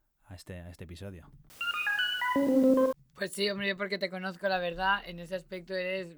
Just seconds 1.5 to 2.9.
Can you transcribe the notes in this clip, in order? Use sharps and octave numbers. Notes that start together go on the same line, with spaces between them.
F6
D#6
G#5
F#6
B5
C#4
C4
C4
C5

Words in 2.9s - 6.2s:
Pues sí, hombre, yo porque te conozco, la verdad, en ese aspecto eres.